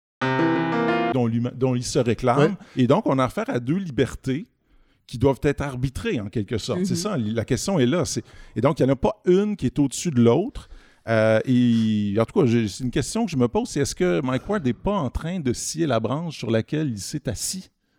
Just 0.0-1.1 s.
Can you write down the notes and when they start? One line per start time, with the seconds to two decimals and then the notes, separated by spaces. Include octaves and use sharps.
0.22 C3
0.39 E3
0.56 E3
0.72 A#3
0.88 F4